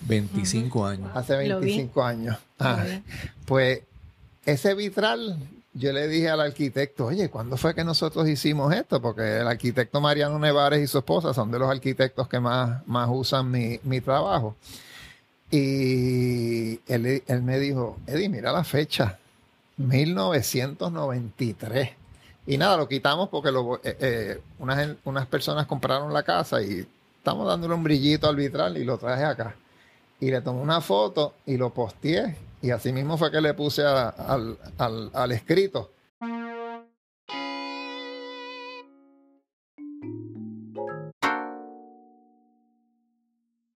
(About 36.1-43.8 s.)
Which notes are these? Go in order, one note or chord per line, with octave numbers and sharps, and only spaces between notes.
A#3
C#4 F4 G#4 B4
D4
A2 C4 D#4 F4
A3
F4 G#4 C5 C#5 G#5 A#5
D#3 E6 G#6
A#3 D4 F#4 A4 A#4 C5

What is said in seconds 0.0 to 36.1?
25 años. Hace Lo vi. 25 años. Ah, pues ese vitral, yo le dije al arquitecto, oye, ¿cuándo fue que nosotros hicimos esto? Porque el arquitecto Mariano Nevares y su esposa son de los arquitectos que más, más usan mi, mi trabajo. Y él, él me dijo, Eddie, mira la fecha, 1993. Y nada, lo quitamos porque eh, eh, unas, unas personas compraron la casa y estamos dándole un brillito al vitral y lo traje acá. Y le tomé una foto y lo posteé. Y así mismo fue que le puse a- al, al- al escrito